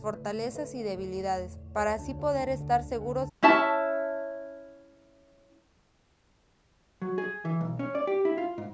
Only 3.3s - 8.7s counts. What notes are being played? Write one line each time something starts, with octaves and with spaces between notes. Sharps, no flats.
C#4 E4 E5 A5
F#3
G#4
E3
B1
C#4
D5
G4
E4
F4
G#2